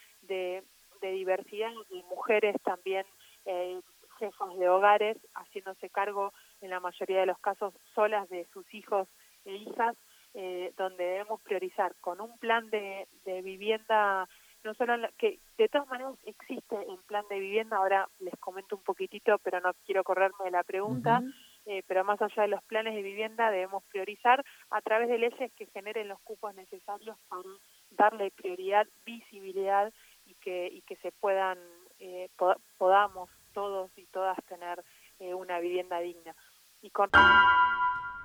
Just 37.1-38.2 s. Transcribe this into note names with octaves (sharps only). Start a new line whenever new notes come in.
B5 C#6 F6 G6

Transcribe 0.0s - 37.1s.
de, de diversidad de mujeres también eh, jefas de hogares haciéndose cargo en la mayoría de los casos solas de sus hijos e hijas, eh, donde debemos priorizar con un plan de, vivienda, no solo que de todas maneras existe el plan de vivienda, ahora les comento un poquitito, pero no quiero correrme de la pregunta, eh, pero más allá de los planes de vivienda debemos priorizar a través de leyes que generen los cupos necesarios para darle prioridad, visibilidad y que, y que se puedan, eh, podamos todos y todas tener una vivienda digna. Y con